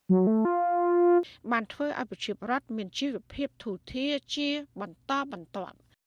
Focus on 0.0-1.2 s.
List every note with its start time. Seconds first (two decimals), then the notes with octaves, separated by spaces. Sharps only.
0.09 F#3
0.27 A3
0.45 F4